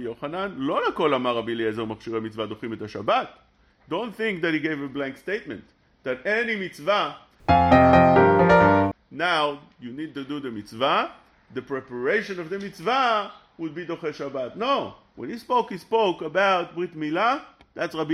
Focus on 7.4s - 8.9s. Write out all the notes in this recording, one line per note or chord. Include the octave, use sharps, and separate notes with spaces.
F2 F5 G#5
C3 D#5 G5
F3 D#5 G5
G2 G4 A#4
F3
A#4 D5
G2